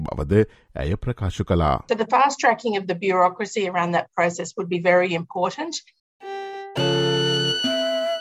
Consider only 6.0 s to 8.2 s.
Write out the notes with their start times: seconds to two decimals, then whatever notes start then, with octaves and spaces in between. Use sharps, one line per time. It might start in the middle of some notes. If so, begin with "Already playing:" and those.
6.22 G4
6.77 C#3 F3 A4 A5 F#6
7.64 C4 E5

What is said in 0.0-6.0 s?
බවද ඇය ප්‍රකාශ කලා. So the fast tracking of the bureaucracy around that process would be very important.